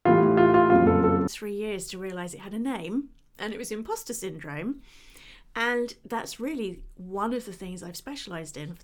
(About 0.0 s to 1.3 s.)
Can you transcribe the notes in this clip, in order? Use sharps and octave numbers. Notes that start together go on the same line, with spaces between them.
A2 E3 G3 F4
F4
F4
F#1 F2 C#3 F#3 F4
A4
A4